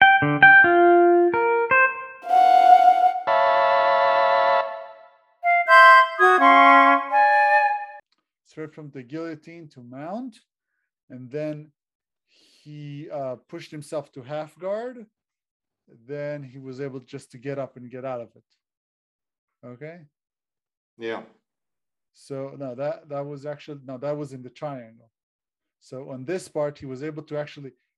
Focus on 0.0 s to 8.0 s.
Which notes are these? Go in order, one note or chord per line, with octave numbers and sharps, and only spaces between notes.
G5
D3
G5
F4
A#4
C5
F5 F#5
C#5 E5 F5 A5 B5
F5
E5 C6 G6
F#4 D#6 G#6
C#4 F5 C6 C#6
D5 G#5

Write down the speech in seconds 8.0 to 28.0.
switch from the guillotine to mount, and then he uh, pushed himself to half guard. Then he was able just to get up and get out of it. Okay. Yeah. So no, that that was actually no, that was in the triangle. So on this part, he was able to actually